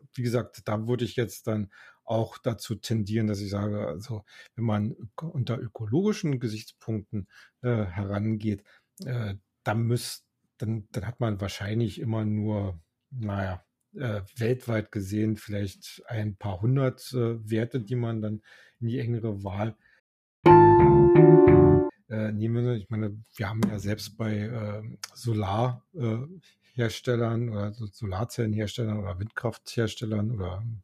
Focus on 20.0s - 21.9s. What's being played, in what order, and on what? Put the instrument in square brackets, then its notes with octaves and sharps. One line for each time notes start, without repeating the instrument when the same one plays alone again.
[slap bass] G#1 D#3 [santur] F4 A5
[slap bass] D#1 C#2
[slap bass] D#3 E3 [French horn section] D4 F#4
[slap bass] F#1 E2 G#2